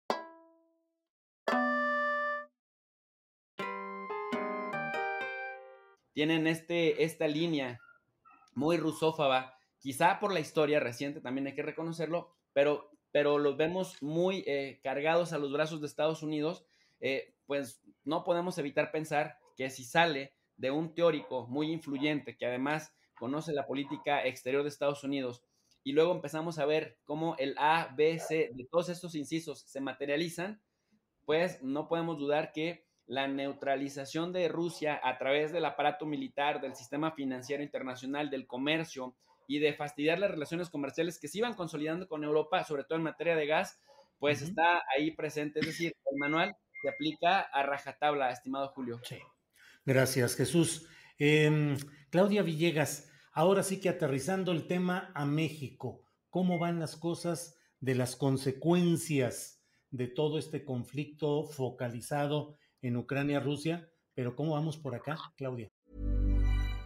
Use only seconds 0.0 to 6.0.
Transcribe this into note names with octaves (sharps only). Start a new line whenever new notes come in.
E4
B3 D5 E5
G3 B4 C6
G#4 A5
G3 G#3 B3 D#4
D#2 D5 G5
G4 A#4 D#5
C5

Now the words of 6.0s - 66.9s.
tienen este, esta línea muy rusófaba, quizá por la historia reciente, también hay que reconocerlo, pero, pero los vemos muy eh, cargados a los brazos de Estados Unidos, eh, pues no podemos evitar pensar que si sale de un teórico muy influyente que además conoce la política exterior de Estados Unidos, y luego empezamos a ver cómo el A, B, C de todos estos incisos se materializan, pues no podemos dudar que la neutralización de Rusia a través del aparato militar, del sistema financiero internacional, del comercio y de fastidiar las relaciones comerciales que se iban consolidando con Europa, sobre todo en materia de gas, pues está ahí presente. Es decir, el manual se aplica a rajatabla, estimado Julio. Sí. Gracias, Jesús. Em, Claudia Villegas, ahora sí que aterrizando el tema a México, ¿cómo van las cosas de las consecuencias? de todo este conflicto focalizado en Ucrania-Rusia. Pero ¿cómo vamos por acá, Claudia?